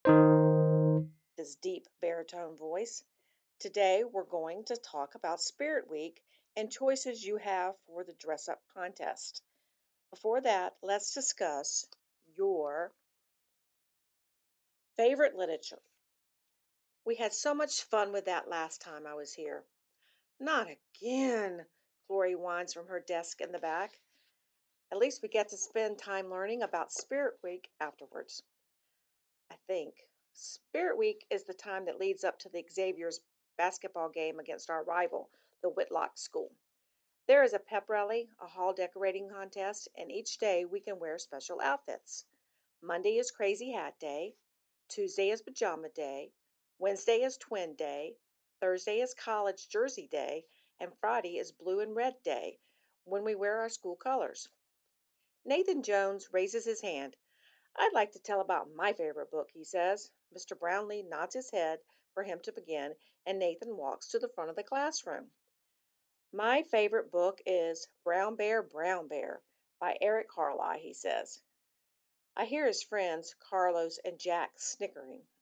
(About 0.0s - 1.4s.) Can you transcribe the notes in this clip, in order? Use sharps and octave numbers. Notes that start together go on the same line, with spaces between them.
D#3 D#4 C5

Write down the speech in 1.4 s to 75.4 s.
his deep baritone voice. Today we're going to talk about Spirit Week and choices you have for the dress up contest. Before that, let's discuss your favorite literature. We had so much fun with that last time I was here. Not again, Chloe whines from her desk in the back. At least we get to spend time learning about Spirit Week afterwards. I think. Spirit Week is the time that leads up to the Xavier's basketball game against our rival, the Whitlock School. There is a pep rally, a hall decorating contest, and each day we can wear special outfits. Monday is Crazy Hat Day, Tuesday is Pajama Day, Wednesday is Twin Day, Thursday is College Jersey Day, and Friday is Blue and Red Day when we wear our school colors. Nathan Jones raises his hand. I'd like to tell about my favorite book, he says. Mr. Brownlee nods his head for him to begin, and Nathan walks to the front of the classroom. My favorite book is Brown Bear, Brown Bear by Eric Carle, he says. I hear his friends, Carlos and Jack, snickering.